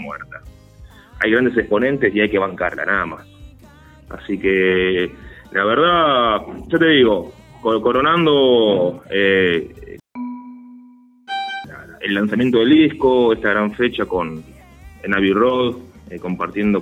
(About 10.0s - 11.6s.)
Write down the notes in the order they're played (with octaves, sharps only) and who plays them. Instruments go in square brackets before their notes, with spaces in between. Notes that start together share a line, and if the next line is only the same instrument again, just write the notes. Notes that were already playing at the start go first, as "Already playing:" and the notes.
[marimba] B3
[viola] G5